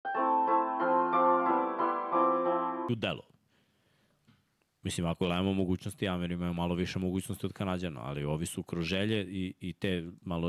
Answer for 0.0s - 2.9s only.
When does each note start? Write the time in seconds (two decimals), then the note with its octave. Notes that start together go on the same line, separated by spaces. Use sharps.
0.05 G5
0.14 A3 C4 E4 A5
0.47 A3 C4 E4
0.80 F3 C4 F4 C6
1.12 F3 C4 F4 D6
1.46 G3 B3 E4
1.79 G3 B3 E4 C6
2.11 F3 C4 E4 D6
2.44 F3 C4 E4